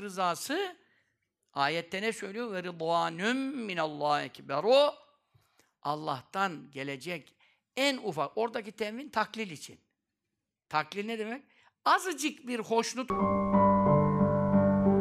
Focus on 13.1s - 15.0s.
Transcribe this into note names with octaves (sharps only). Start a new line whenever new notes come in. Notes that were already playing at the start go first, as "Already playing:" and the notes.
Already playing: G3 C#6 D6
G2 C6
G2 B5
D3 C6
G2
G2
G3